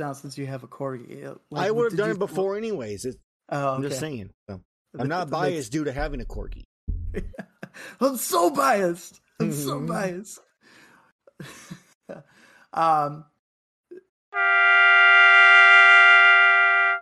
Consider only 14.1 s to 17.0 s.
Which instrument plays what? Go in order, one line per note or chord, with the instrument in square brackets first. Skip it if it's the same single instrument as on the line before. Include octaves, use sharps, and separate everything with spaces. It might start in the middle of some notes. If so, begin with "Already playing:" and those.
[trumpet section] G4 F5